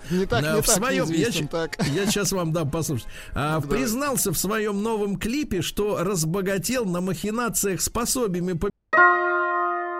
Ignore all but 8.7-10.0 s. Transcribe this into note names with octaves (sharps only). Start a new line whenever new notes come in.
F4 D#5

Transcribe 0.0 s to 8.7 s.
Не так, не в своем, я, так. я сейчас вам дам послушать. А, Давай. Признался в своем новом клипе, что разбогател на махинациях с пособиями по